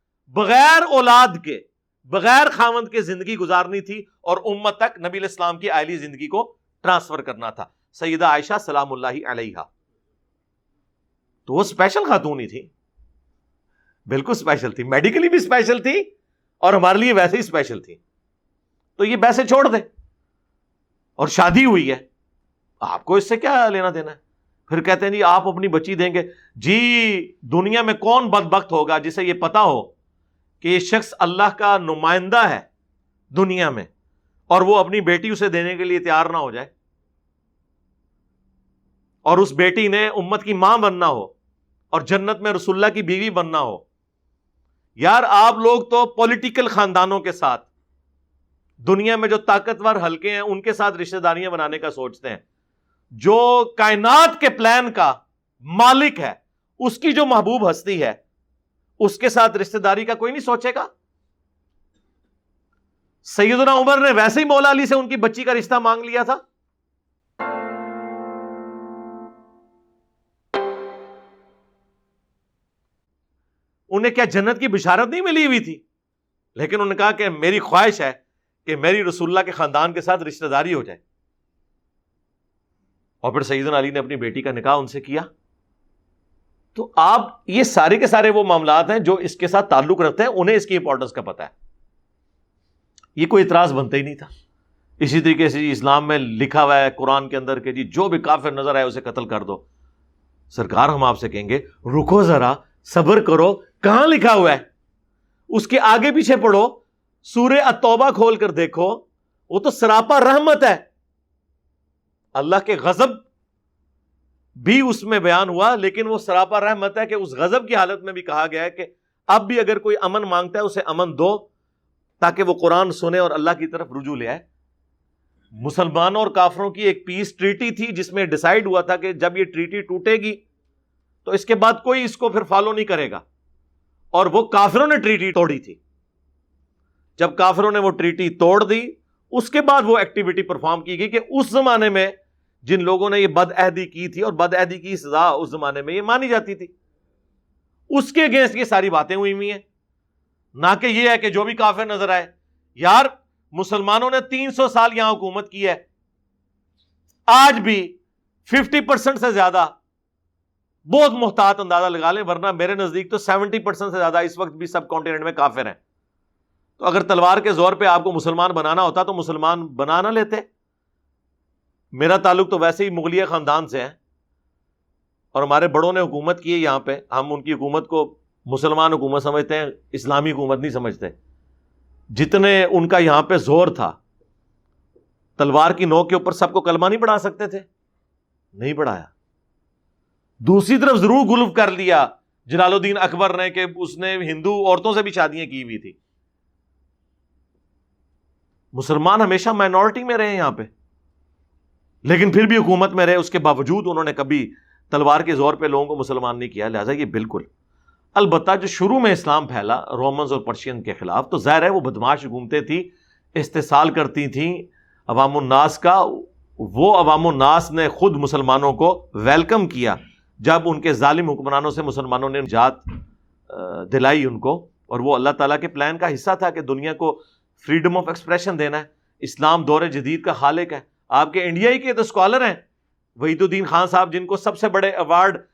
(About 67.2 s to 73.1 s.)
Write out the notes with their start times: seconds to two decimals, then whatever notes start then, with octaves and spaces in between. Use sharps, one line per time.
67.39 A#2 A3 C4 F5
70.54 G3 C5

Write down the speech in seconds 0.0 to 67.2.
بغیر اولاد کے، بغیر خامند کے زندگی گزارنی تھی اور امت تک نبی علیہ السلام کی آئلی زندگی کو ٹرانسفر کرنا تھا۔ سیدہ عائشہ سلام اللہ علیہ تو وہ اسپیشل خاتون ہی تھی۔ بالکل اسپیشل تھی میڈیکلی بھی اسپیشل تھی اور ہمارے لیے ویسے ہی اسپیشل تھی۔ تو یہ ویسے چھوڑ دیں اور شادی ہوئی ہے۔ آپ کو اس سے کیا لینا دینا ہے؟ پھر کہتے ہیں جی آپ اپنی بچی دیں گے۔ جی دنیا میں کون بد بخت ہوگا جسے یہ پتا ہو کہ یہ شخص اللہ کا نمائندہ ہے دنیا میں اور وہ اپنی بیٹی اسے دینے کے لیے تیار نہ ہو جائے۔ اور اس بیٹی نے امت کی ماں بننا ہو اور جنت میں رسول اللہ کی بیوی بننا ہو۔ یار، آپ لوگ تو پولیٹیکل خاندانوں کے ساتھ دنیا میں جو طاقتور ہلکے ہیں، ان کے ساتھ رشتہ داریاں بنانے کا سوچتے ہیں۔ جو کائنات کے پلان کا مالک ہے، اس کی جو محبوب ہستی ہے، اس کے ساتھ رشتہ داری کا کوئی نہیں سوچے گا؟ سیدنا عمر نے ویسے ہی مولا علی سے ان کی بچی کا رشتہ مانگ لیا تھا۔